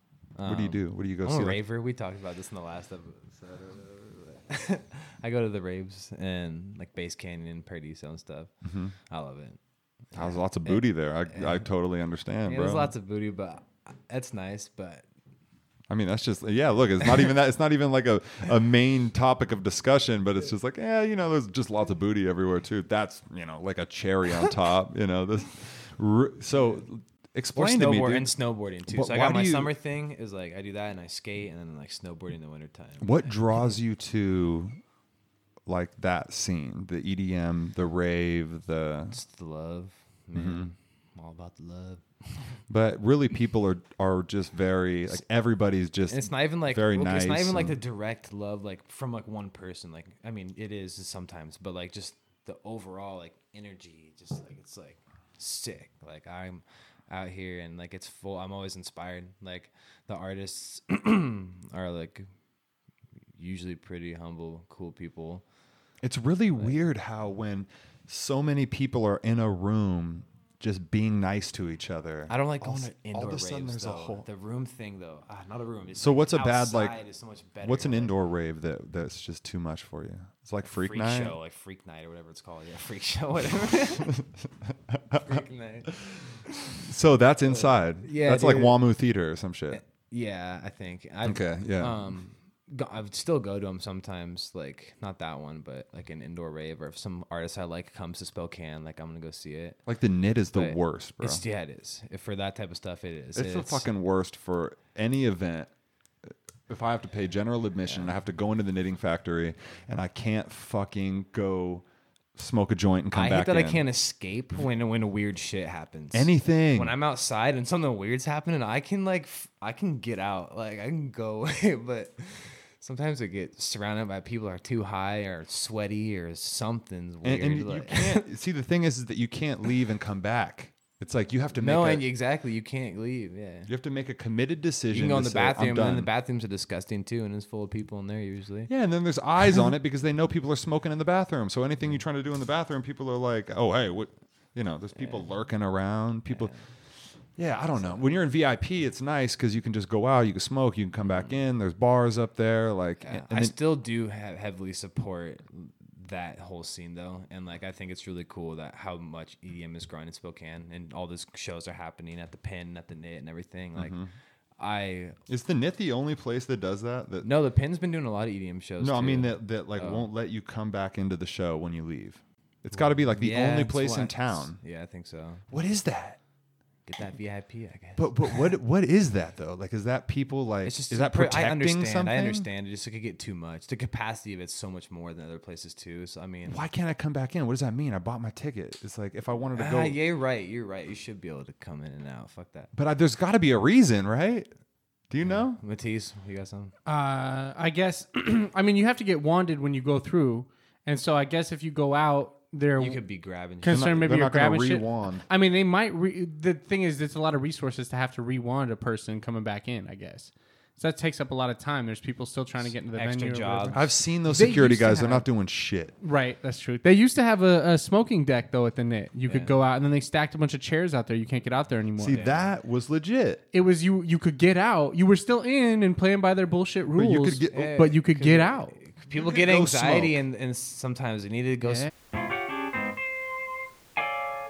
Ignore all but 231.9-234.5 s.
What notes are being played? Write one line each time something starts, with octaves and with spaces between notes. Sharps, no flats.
G#2 B2 E4 F4
F4 G4 C#5 F5 F#5
C#4 D4 G4 G#4
G#2 D#3 B3 C4 C5
C5
A4 A#4 C#5 D5 F5 G#5